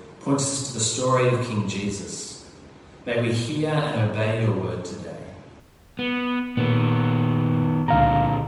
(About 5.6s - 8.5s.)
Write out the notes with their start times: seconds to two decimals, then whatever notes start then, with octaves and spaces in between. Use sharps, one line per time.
5.99 B3
6.57 A#2 D#3 B3
7.88 C#2 A#2 D3 F5 A#5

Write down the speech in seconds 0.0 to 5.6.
points us to the story of King Jesus. May we hear and obey your word today.